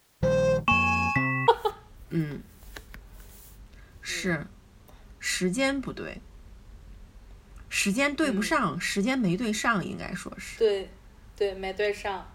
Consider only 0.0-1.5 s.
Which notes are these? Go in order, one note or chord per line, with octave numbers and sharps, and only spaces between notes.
A#1 D#3 G3 C5
F2 A#3 G#5 C#6 E7
C3 C4 B6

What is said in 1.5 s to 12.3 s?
嗯，是时间不对，时间对不上，时间没对上，应该说是。对，对，没对上。